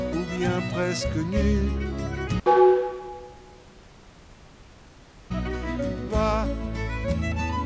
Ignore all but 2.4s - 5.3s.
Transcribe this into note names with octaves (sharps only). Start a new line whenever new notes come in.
F#4 B4 G#5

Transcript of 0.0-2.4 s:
ou bien presque nu.